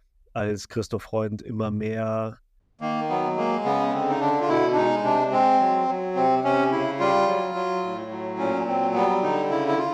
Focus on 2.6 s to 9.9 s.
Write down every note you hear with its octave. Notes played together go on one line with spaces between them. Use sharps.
D#3 A#3
F#3 B3
G#3 A#3
C#3 B3
B3
D3 C4
D#4
D3 D4
F4
B2 E4
D4
G#3 D#4
C3 D4
G#3 C4
F#3
F#3
C3 C4
C3 C#4
C#3 E4
G3 F4
F#3
F#3
A2
F#3
A#2 C#4
F#3 C4
G3 B3
D3 D#4
C#3 E4
E4
F4